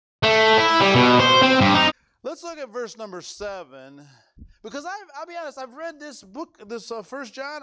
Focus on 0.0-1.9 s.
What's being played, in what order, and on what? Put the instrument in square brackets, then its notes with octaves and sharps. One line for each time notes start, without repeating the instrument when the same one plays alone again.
[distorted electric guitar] A3
E4
G3
B2
C5
C4
G2
D#4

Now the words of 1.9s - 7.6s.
Let's look at verse number seven, because i will be honest, I've read this book, this uh, First John.